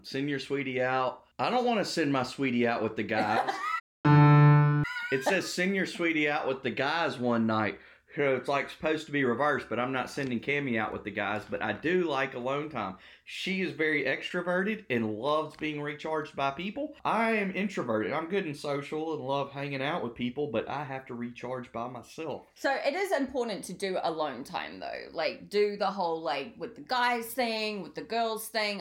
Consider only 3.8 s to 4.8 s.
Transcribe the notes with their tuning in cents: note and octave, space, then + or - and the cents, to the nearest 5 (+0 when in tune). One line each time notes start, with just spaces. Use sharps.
D3 +0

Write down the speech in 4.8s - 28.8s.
it says send your sweetie out with the guys one night. So it's like supposed to be reversed, but I'm not sending Cammy out with the guys. But I do like alone time. She is very extroverted and loves being recharged by people. I am introverted. I'm good and social and love hanging out with people, but I have to recharge by myself. So it is important to do alone time though. Like do the whole like with the guys thing, with the girls thing.